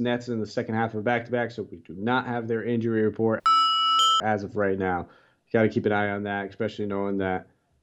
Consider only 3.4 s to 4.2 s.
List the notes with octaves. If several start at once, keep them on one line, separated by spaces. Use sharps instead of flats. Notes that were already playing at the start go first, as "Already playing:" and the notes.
E6
G7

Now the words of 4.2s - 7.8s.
as of right now. Got to keep an eye on that, especially knowing that